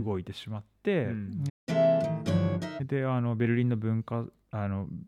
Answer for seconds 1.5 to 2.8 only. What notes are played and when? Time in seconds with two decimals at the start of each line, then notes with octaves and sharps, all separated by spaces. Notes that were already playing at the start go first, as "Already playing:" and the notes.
1.68 C3 E3 G#3 A#3 A4 E5
2.00 A2 D#3
2.26 G2 D3 E3 F3 D4 C#5
2.62 D#4 A#4 E5